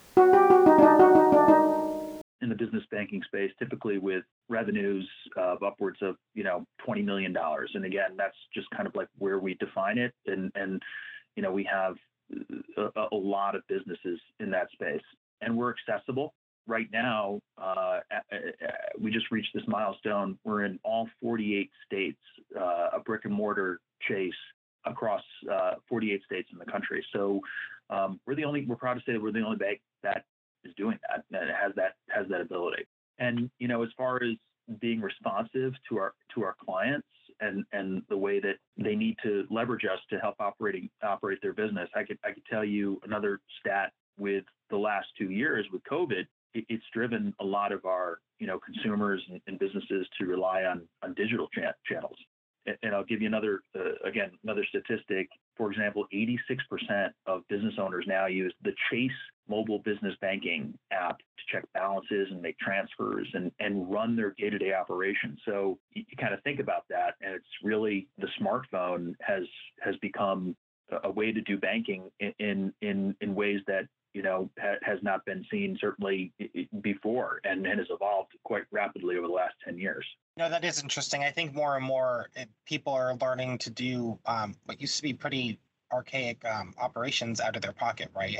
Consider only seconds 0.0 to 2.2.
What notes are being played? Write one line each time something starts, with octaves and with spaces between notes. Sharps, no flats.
F#4
G4
F#4
D#4
D4
D#4
F#4
D#4
D4
D#4